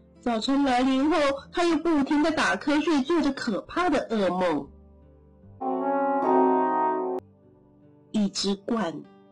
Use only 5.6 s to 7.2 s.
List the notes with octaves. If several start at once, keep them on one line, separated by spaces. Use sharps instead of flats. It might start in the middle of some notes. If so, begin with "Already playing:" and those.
Already playing: F#3 A3 C4 F#4
C#4
F#3 A3 C4 D#4 F#4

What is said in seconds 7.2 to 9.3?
一只鹳